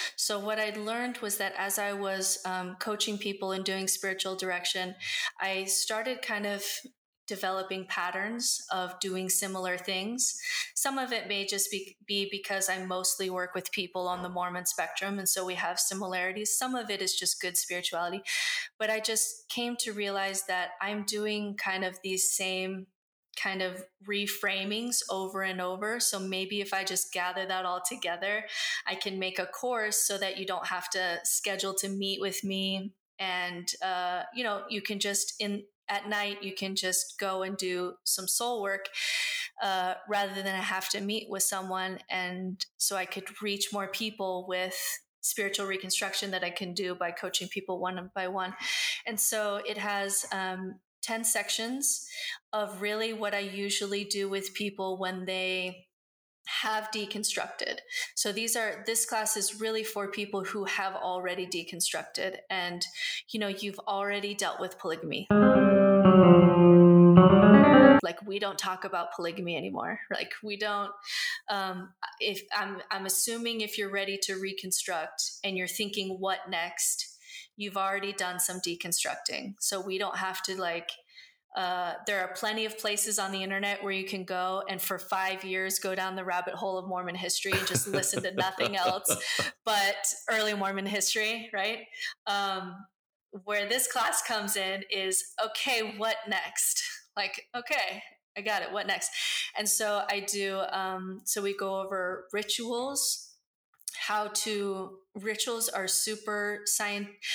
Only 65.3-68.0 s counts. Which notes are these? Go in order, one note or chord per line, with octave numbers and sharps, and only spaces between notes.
G#3
C4
G3
F#3
F3
F3
F#3
G3
G#3
C#4
D4
C4
C#4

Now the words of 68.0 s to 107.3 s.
Like we don't talk about polygamy anymore. Like we don't um if I'm I'm assuming if you're ready to reconstruct and you're thinking what next, you've already done some deconstructing. So we don't have to like uh, there are plenty of places on the internet where you can go and for five years go down the rabbit hole of Mormon history and just listen to nothing else but early Mormon history, right? Um, where this class comes in is okay, what next? Like, okay, I got it. What next? And so I do, um, so we go over rituals, how to, rituals are super science.